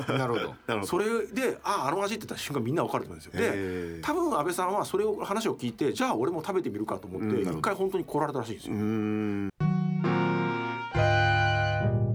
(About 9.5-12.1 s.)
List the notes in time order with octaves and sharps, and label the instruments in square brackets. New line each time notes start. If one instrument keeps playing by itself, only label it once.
[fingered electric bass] D#3 F#3 [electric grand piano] F#4
[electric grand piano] A#2 A#3 C4 [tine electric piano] F4 F#4 [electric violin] A#4
[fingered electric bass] D2 G#2 [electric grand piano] F4 B4 D#5 [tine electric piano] F5 [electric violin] G5 F#6
[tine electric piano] A#2 G3 G#3